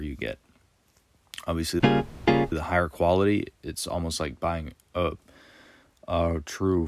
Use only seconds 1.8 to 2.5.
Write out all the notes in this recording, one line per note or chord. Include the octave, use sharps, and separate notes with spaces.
C#3 G3 A#3 F4 G#4
C#3 G3 A#3 F4 G#4